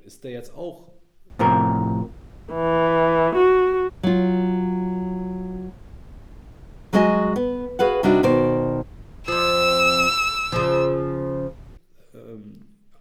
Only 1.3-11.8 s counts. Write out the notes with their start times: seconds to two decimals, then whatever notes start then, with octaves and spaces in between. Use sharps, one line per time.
1.39 A2 C3 F3 A#4
2.53 E3
3.35 F#4
4.03 F#3 F4
6.93 F#3 G#3 F#4 D#5 G#5
7.36 B3
7.79 F#4 G#4 B4 F5 F#5
8.03 C3 G3 D4 D#4 F#4
8.23 B2 D#3 C5 D5
9.28 F2 F3 E6
10.52 C#3 F3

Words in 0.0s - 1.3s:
Ist der jetzt auch